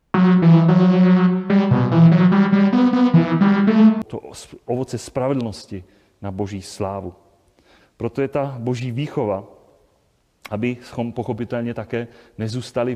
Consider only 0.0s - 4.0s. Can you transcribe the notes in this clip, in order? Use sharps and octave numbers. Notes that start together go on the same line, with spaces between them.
F#3
E3
F#3
G3
B2
E3
F#3
G3
G3
B3
B3
E3
G3
A3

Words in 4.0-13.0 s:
to ovoce spravedlnosti na boží slávu. Proto je ta boží výchova, abychom pochopitelně také nezůstali